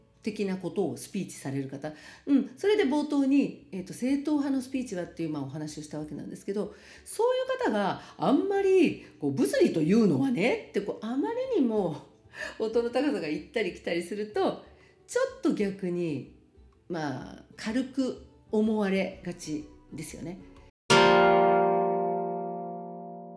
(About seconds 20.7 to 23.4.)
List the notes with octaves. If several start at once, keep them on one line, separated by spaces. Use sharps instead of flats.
F3 G3 A#3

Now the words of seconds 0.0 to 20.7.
的なことをスピーチされる方、うん、それで冒頭に、えーと、正統派のスピーチはっていうまあお話をしたわけなんですけどそういう方があんまりこう物理というのはねってこうあまりにも音の高さが行ったり来たりするとちょっと逆にまあ軽く思われがちですよね。